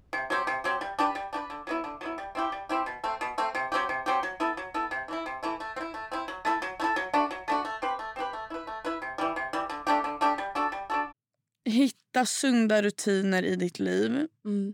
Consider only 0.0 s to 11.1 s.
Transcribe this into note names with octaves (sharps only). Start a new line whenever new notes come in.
C3
F#3 C4 G4
C3
F#3 C4 G4
G3
D4 G4 B4
G3
D4 G4 B4
D3
F#3 B3 E4
D3
F#3 B3 E4
G3
C4 E4 G4
G3
C4 E4 G4
B2
A3 C4
B2
A3 C4
C3
F#3 C4 G4
C3
F#3 C4 G4
F#3
B3 E4 A4
F#3
B3 E4 A4
C3
E3 A3 E4
C3
E3 A3 E4
A3
C4
E4
A3
C4 E4
F#3
A3 E4 A4
F#3
A3 E4 A4
F#3
A3 D4 F#4
F#3
A3 D4 F#4
A3
C4 G4 B4
A3
C4 G4 B4
A3
E4 B4
A3
E4 B4
C3
E3 G3
C3
E3 G3
D3
A3 D4 G4
D3
A3 D4 G4
G3
D4 F#4 A4
G3
D4 F#4 A4